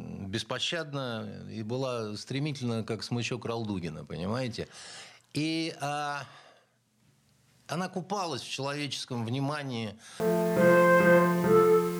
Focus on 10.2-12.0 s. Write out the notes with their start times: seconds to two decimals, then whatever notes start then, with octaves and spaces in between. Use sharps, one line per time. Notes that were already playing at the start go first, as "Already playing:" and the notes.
Already playing: F3 A3
10.56 F3 C5
11.00 F3
11.44 F3 A4